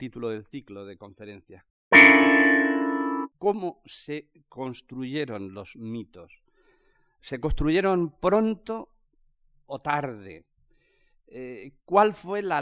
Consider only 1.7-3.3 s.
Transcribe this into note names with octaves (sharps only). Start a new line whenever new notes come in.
C#4 D4 E4 F4 A4 A#4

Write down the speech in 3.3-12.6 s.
¿Cómo se construyeron los mitos? ¿Se construyeron pronto o tarde? Eh, ¿Cuál fue la